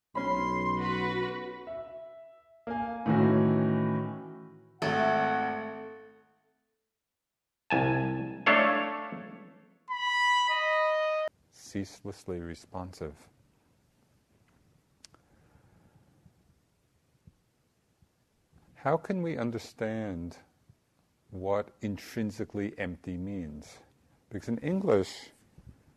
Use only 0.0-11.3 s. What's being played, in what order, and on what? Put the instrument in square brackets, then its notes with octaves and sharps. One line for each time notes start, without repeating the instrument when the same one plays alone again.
[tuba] B1 [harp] C#4 B5 [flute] C6
[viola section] F#4 B4
[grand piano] E5
A#3 G#5
A2 D#3 E3 C#4 F#4
[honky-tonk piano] G#1 [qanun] A3 [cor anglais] F#5
[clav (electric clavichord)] C2 G#5 A5
A3 D4 A4 C#5 F5
[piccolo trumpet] B5
D#5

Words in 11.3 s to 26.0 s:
ceaselessly responsive. How can we understand what intrinsically empty means? Because in English,